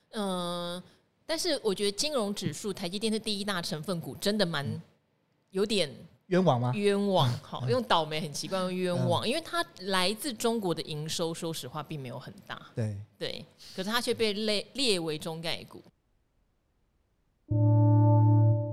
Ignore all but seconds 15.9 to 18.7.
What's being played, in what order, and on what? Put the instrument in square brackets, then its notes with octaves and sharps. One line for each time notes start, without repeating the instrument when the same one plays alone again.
[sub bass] A2 [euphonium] D4